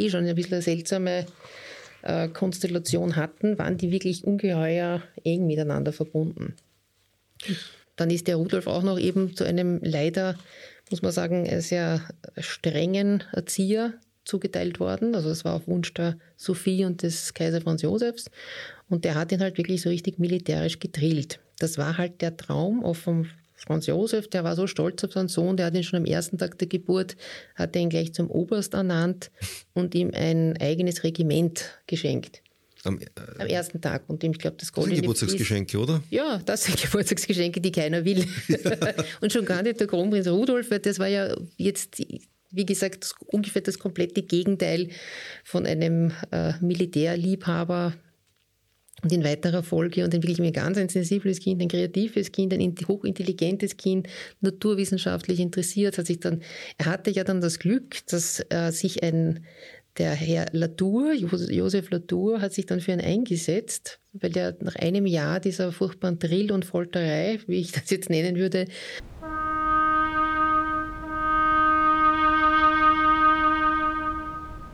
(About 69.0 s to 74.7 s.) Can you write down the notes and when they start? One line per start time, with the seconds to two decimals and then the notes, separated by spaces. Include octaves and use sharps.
69.23 D#4
71.04 D#4